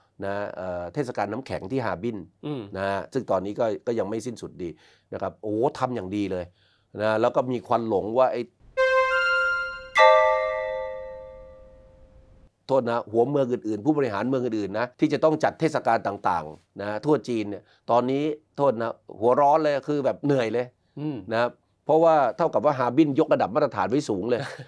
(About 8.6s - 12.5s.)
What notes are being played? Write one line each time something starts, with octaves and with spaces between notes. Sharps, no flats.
C5
F6
C5 D#5 A5 D6 B6 C7